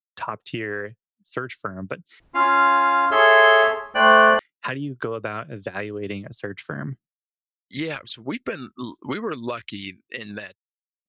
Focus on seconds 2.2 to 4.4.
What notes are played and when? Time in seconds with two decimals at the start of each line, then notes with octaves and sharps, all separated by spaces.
2.34 C#4 F4 F5
3.11 G#4 A4 C#5 E5 C6
3.95 A3 C5 D5 G5 F#6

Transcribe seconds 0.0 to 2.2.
top tier search firm, but